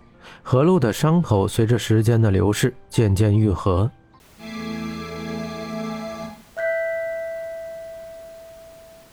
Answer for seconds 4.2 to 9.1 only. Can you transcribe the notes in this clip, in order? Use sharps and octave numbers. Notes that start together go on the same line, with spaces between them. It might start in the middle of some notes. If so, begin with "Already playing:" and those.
E2 A3 E5 G#5 D6 C7
E5 F#6 G6 B6